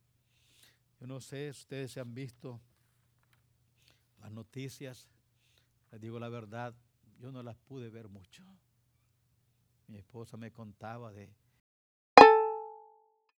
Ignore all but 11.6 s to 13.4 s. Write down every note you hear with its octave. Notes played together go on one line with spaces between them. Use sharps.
A4 G#5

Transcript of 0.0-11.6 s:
Yo no sé, si ustedes se han visto las noticias, les digo la verdad, yo no las pude ver mucho. Mi esposa me contaba de